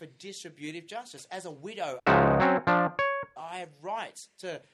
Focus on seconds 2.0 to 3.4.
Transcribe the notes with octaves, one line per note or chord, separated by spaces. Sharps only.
C#2 F3 G#3 D#4 F#4 E5
F#3 C4 C#4
F3 D4
C#5